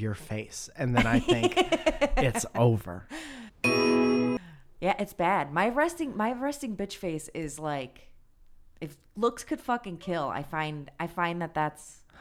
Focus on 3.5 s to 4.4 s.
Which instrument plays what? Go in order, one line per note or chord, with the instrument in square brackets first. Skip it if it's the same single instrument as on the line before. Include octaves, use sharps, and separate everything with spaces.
[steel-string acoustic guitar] B2 [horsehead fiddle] E4 G#4 [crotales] D#7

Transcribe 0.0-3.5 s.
your face and then I think it's over.